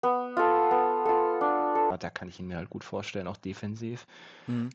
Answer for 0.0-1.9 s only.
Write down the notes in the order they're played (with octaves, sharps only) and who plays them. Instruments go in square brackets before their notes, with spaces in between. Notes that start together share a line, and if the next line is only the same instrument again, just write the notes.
[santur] B3
F4 A4
B3
F4 A4
D4
A4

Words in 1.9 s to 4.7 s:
Da kann ich ihn mir halt gut vorstellen, auch defensiv. Mhm.